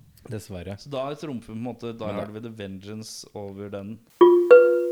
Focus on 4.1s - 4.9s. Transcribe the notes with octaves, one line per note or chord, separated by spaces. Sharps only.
F4
B4